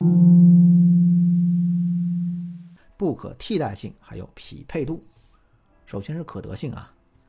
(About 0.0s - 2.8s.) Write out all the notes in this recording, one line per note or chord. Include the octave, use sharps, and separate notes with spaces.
D#3 F3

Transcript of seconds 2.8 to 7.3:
不可替代性，还有匹配度。首先是可得性啊。